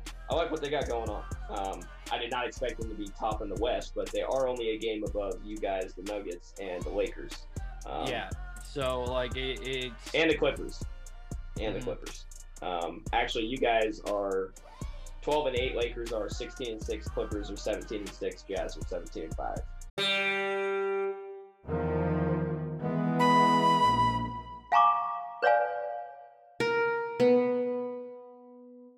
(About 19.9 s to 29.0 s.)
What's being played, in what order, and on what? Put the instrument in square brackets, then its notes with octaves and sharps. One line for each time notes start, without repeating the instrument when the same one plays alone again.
[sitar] G3
[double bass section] E2 D#3 F3
E3 G#3 B3
[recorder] B5
[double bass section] A#1
[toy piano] F5 G#5 A#5 C#6 D6
B4 C#5 D5 F5 G#5
[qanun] A#4
B3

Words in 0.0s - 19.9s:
I like what they got going on. Um, I did not expect them to be top in the West, but they are only a game above you guys, the Nuggets and the Lakers. Um, yeah. So like it, it's and the Clippers, and Mhm. the Clippers. Um, actually, you guys are 12 and 8. Lakers are 16 and 6. Clippers are 17 and 6. Jazz are 17 and 5.